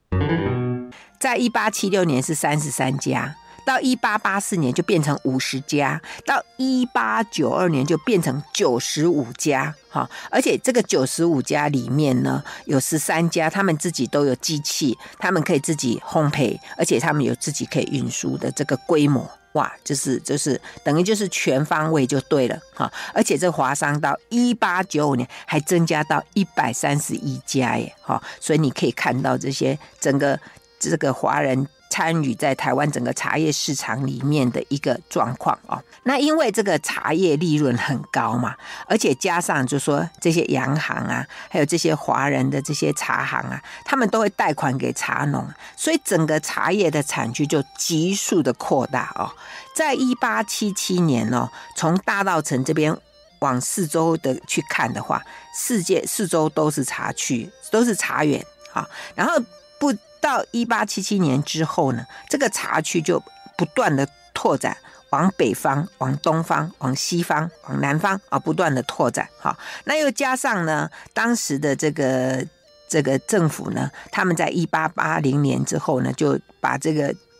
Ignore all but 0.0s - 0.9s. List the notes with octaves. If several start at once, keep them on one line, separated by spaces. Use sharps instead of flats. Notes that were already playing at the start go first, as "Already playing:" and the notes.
F#2
D3
E3
G2
B2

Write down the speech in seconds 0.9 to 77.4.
在一八七六年是三十三家，到一八八四年就变成五十家，到一八九二年就变成九十五家。哈，而且这个九十五家里面呢，有十三家他们自己都有机器，他们可以自己烘焙，而且他们有自己可以运输的这个规模。哇，就是就是等于就是全方位就对了。哈，而且这华商到一八九五年还增加到一百三十一家耶。哈，所以你可以看到这些整个。这个华人参与在台湾整个茶叶市场里面的一个状况哦，那因为这个茶叶利润很高嘛，而且加上就说这些洋行啊，还有这些华人的这些茶行啊，他们都会贷款给茶农，所以整个茶叶的产区就急速的扩大哦。在一八七七年哦，从大稻城这边往四周的去看的话，世界四周都是茶区，都是茶园啊，然后不。到一八七七年之后呢，这个茶区就不断的拓展，往北方、往东方、往西方、往南方啊，不断的拓展。好，那又加上呢，当时的这个这个政府呢，他们在一八八零年之后呢，就把这个。